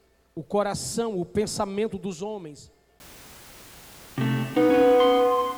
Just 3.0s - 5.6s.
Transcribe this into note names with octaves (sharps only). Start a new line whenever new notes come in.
C3 A3
B3 D#4
C#4 B4
C6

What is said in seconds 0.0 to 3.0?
o coração, o pensamento dos homens,